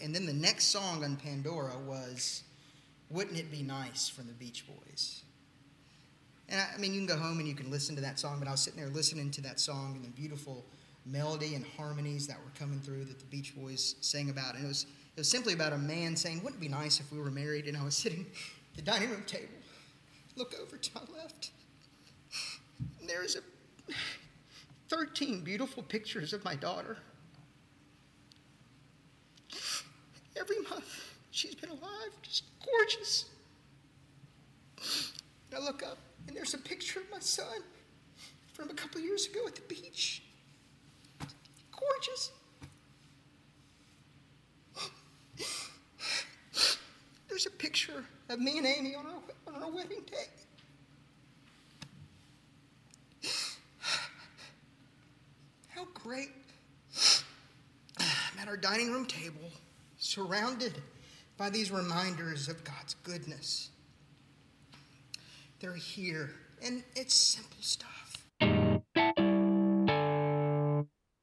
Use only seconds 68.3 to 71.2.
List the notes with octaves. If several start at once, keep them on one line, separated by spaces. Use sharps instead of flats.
F#2 A#2 D#3 G3 G#3 D#4
E4 E5 F#5 A5
G3 E4 D5
D3 A4 D5 G#5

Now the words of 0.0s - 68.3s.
And then the next song on Pandora was "Wouldn't It Be Nice" from the Beach Boys. And I, I mean, you can go home and you can listen to that song, but I was sitting there listening to that song and the beautiful melody and harmonies that were coming through that the Beach Boys sang about. And it was, it was simply about a man saying, Wouldn't it be nice if we were married? And I was sitting at the dining room table, look over to my left. There's a 13 beautiful pictures of my daughter. Every month she's been alive, just gorgeous. And I look up, and there's a picture of my son from a couple years ago at the beach gorgeous. There's a picture of me and Amy on our, on our wedding day. How great. I'm at our dining room table, surrounded by these reminders of God's goodness. They're here, and it's simple stuff.